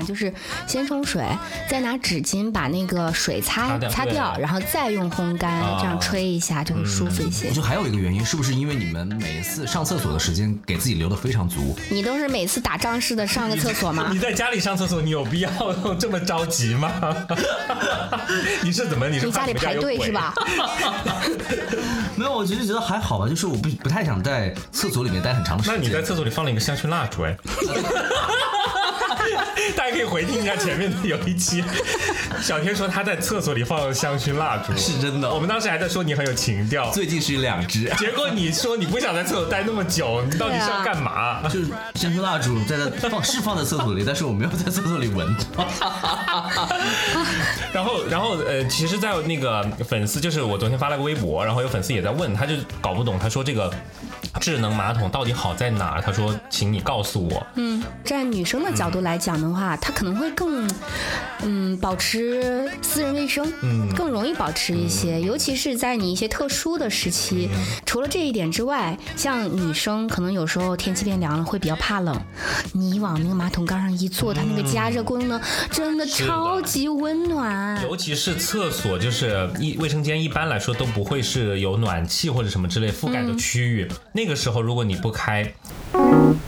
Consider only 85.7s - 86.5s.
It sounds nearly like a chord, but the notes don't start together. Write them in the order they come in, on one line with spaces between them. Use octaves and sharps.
F#4 C#4 B3 D4 D#3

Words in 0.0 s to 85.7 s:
就是先冲水，再拿纸巾把那个水擦擦掉擦掉，然后再用烘干，啊这样吹一下就会舒服一些我。觉得还有一个原因，是不是因为你们每次上厕所的时间给自己留的非常足？你都是每次打仗似的上个厕所吗你？在家里上厕所，你有必要这么着急吗？你是怎么？你是家里排队是吧？？没有，我其实觉得还好吧，就是我不不太想在厕所里面待很长的时间。那你在厕所里放了一个香薰蜡烛，哎。大家可以回听一下前面的有一期，小天说他在厕所里放了香薰蜡烛，是真的。我们当时还在说你很有情调，最近是两只，结果你说你不想在厕所待那么久，你到底是要干嘛？就是香薰蜡烛在那放是放在厕所里，但是我没有在厕所里闻到。然后，然后呃，其实，在那个粉丝，就是我昨天发了个微博，然后有粉丝也在问，他就搞不懂，他说这个智能马桶到底好在哪儿？他说，请你告诉我。嗯，站女生的角度来讲的话，她可能会更，嗯，保持私人卫生，嗯，更容易保持一些，尤其是在你一些特殊的时期。除了这一点之外，像女生可能有时候天气变凉了会比较怕冷，你往那个马桶盖上一坐，它那个加热功能真的超级温暖。尤其是厕所，就是一卫生间一般来说都不会是有暖气或者什么之类覆盖的区域。那个时候，如果你不开